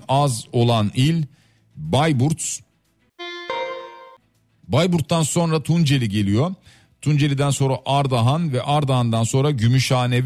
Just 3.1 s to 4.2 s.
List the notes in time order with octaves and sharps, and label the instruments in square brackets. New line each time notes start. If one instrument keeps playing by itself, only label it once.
[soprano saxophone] F4
[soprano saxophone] A#4 [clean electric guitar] C5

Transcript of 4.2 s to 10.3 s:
Bayburt'tan sonra Tunceli geliyor. Tunceli'den sonra Ardahan ve Ardahan'dan sonra Gümüşhane